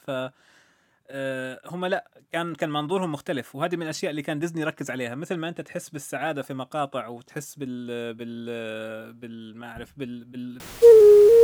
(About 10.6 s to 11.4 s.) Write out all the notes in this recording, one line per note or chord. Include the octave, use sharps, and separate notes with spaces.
A#4
A4
G#4
A#4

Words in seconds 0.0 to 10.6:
ف هم لا كان كان منظورهم مختلف وهذه من الأشياء اللي كان ديزني يركز عليها. مثل ما أنت تحس بالسعادة في مقاطع وتحس بال بال بال ما أعرف بال بال